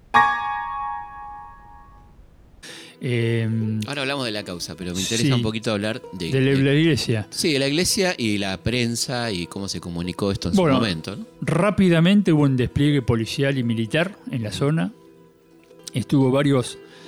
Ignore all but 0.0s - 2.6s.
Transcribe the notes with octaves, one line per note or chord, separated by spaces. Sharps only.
G#5 A#5 C#6 D6 G#6 A#6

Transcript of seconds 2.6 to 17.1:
eh, Ahora hablamos de la causa, pero me interesa Sí. un poquito hablar de, de la, de- la iglesia. sí, de la iglesia y la prensa y cómo se comunicó esto en Bueno, su momento, ¿no? Rápidamente hubo un despliegue policial y militar en la zona. Estuvo varios,